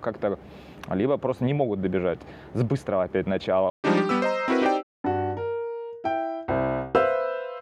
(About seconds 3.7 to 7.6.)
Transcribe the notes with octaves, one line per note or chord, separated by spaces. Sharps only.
F3 G3 G#3 D4 D#4 G4
G4
G3 B3 G4 B4 E6
C5 D#5 A#5
C4 E4 F#4 A#4 B4
D#4 G4 C5 D5 G5
G2 F#4
A#4
E4 G5
C2 E4 C5
B4 C5 E5 F5 B5 E6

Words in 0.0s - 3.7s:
как-то либо просто не могут добежать с быстрого опять начала.